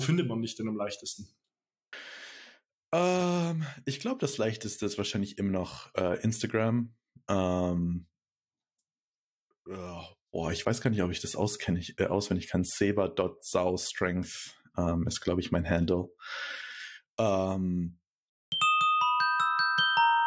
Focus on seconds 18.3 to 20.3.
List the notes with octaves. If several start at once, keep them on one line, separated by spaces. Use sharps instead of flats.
G7
D#6 E7
D#6
B5
G6
E6
G6
G6 G7
A#5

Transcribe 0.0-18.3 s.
findet man dich denn am leichtesten? Ähm, ich glaube, das leichteste ist wahrscheinlich immer noch äh, Instagram. Ähm, äh, boah, ich weiß gar nicht, ob ich das auskenne, ich, äh, auswendig kann. Seba.saustrength ähm, ist, glaube ich, mein Handle. Ähm,